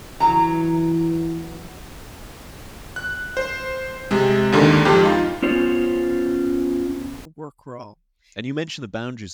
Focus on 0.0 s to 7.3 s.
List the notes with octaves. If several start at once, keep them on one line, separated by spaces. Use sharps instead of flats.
E3 F#3 A#5
F#6
C5
C3 G#3
D#2 G#2 D3 D#3
F2 G#2 G4
D#4 F4
B3 C#4 F4 C5 C#5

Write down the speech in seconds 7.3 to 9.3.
work role. And you mentioned the boundaries